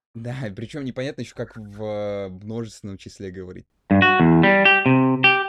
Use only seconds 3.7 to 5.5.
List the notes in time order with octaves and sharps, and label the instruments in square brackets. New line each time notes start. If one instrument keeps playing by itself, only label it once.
[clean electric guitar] G2
F#4
E2
G3
G4
C3
G4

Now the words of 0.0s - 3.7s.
Да, причем непонятно еще, как в множественном числе говорить.